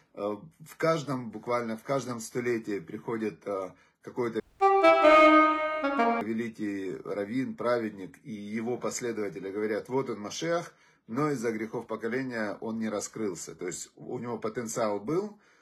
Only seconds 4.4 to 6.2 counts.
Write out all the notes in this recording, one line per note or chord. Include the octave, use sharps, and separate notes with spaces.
G4
E4
D#4
C#4
A#3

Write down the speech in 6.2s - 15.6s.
великий раввин, праведник, и его последователи говорят, вот он Машех, но из-за грехов поколения он не раскрылся. То есть у него потенциал был,